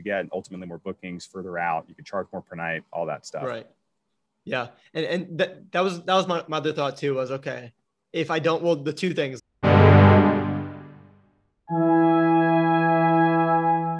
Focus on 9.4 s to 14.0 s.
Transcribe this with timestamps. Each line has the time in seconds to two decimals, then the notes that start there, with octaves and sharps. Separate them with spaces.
9.63 G2 B2 D3 G3 G#3
11.71 E3 E5 G#5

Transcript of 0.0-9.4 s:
you get, and ultimately more bookings further out. You can charge more per night, all that stuff. Right. Yeah. And and that, that was that was my, my other thought too was okay, if I don't well the two things.